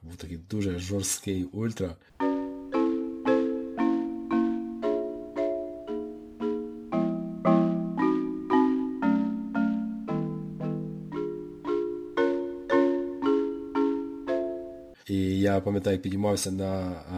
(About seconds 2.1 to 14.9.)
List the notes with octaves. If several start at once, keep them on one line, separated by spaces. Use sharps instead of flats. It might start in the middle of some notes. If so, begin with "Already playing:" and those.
C#4 F#4 B4 D5
C4 E4 A4 C5
C4 E4 A4 C5
A#3 C#4 E4
A#3 C#4 E4
D4 F4 G#4 C#5 E5
D4 F4 G#4 C#5 E5
A#3 D#4 G#4
A#3 D#4 G#4
F3 G#3 B3 E4
F3 G#3 B3 E4
C4 D#4 F#4
C4 D#4 F#4
F#3 A3 C#4
F#3 A3 C#4
D#3 G3 B3 E4 A4
D#3 G3 B3 E4 A4
D4 F4 G#4
D4 F4 G#4
C#4 F4 A#4 C#5
C#4 F4 A#4 C#5
C#4 E4 G#4
C#4 E4 G#4
C#4 F4 A4 C5 E5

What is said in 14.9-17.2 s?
І я пам'ятаю, підіймався на